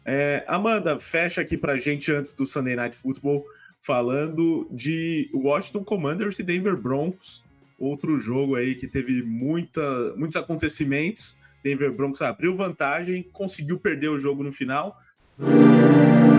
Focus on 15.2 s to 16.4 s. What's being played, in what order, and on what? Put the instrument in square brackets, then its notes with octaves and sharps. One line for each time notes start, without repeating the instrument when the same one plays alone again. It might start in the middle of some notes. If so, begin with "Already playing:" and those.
[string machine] C#3 E3 A#3 D4 G4